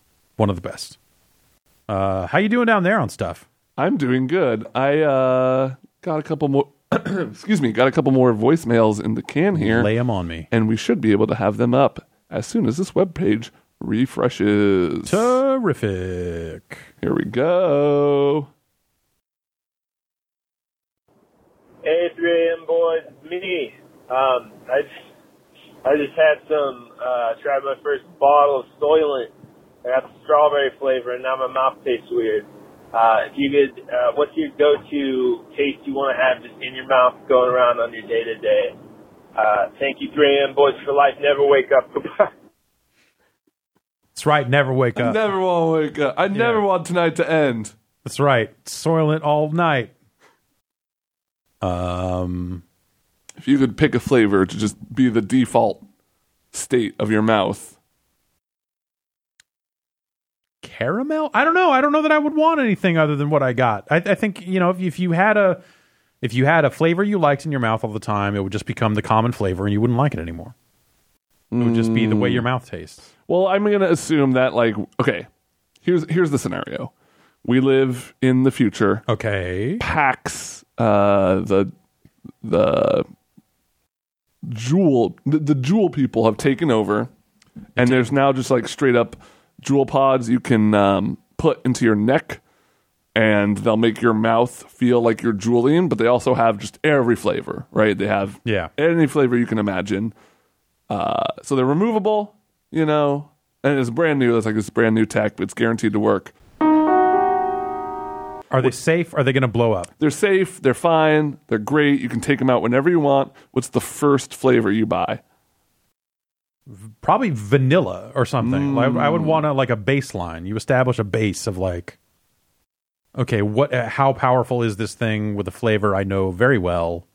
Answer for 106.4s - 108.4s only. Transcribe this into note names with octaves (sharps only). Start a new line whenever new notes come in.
D#4
F#4
G4